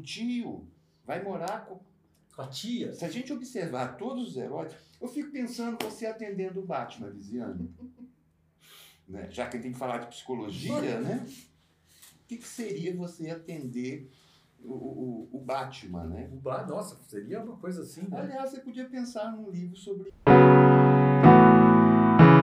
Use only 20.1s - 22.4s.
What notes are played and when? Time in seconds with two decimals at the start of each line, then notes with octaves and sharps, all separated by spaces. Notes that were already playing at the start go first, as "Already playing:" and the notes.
20.27 C#3 F#3 B3
21.23 A2 E3 B3 F#4
22.19 C#3 E3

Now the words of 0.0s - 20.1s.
tio. Vai morar com. Com a tia. Se a gente observar todos os heróis, eu fico pensando você atendendo o Batman, Lisiane. né? Já que tem que falar de psicologia, né? O que, que seria você atender o, o, o Batman, né? O ba... Nossa, seria uma coisa assim, né? Aliás, você podia pensar num livro sobre